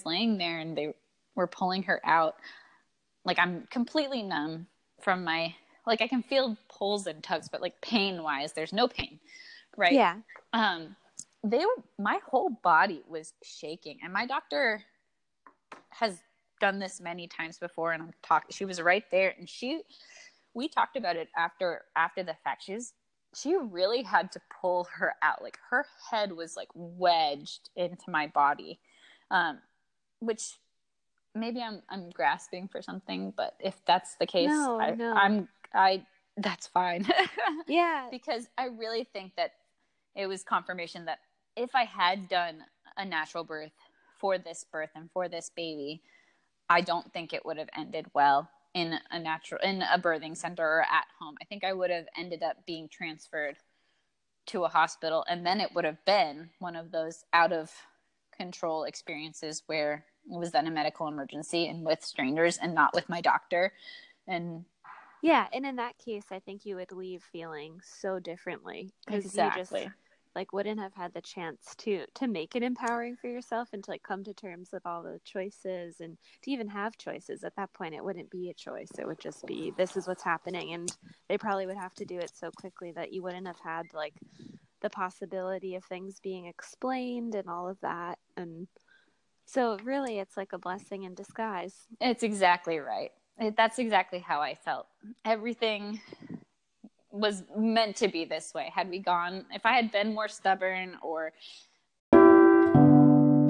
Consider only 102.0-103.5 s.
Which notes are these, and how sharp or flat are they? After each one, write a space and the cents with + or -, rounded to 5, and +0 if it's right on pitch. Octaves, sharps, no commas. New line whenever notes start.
E4 +25 G4 -20
D3 +0 B3 +0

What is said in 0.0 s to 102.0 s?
laying there and they were pulling her out, like I'm completely numb from my like I can feel pulls and tugs, but like pain wise, there's no pain. Right? Yeah. um they were my whole body was shaking and my doctor has done this many times before and i'm talking she was right there and she we talked about it after after the fact she was she really had to pull her out like her head was like wedged into my body um which maybe i'm i'm grasping for something but if that's the case No, I, no. I'm that's fine Yeah. because I really think that it was confirmation that if I had done a natural birth for this birth and for this baby, I don't think it would have ended well in a natural in a birthing center or at home. I think I would have ended up being transferred to a hospital and then it would have been one of those out of control experiences where it was then a medical emergency and with strangers and not with my doctor and Yeah, and in that case, I think you would leave feeling so differently because you just like wouldn't have had the chance to to make it empowering for yourself and to like come to terms with all the choices and to even have choices. At that point, it wouldn't be a choice; it would just be this is what's happening, and they probably would have to do it so quickly that you wouldn't have had like the possibility of things being explained and all of that. And so, really, it's like a blessing in disguise. It's exactly right. It, that's exactly how I felt. Everything was meant to be this way. Had we gone, if I had been more stubborn or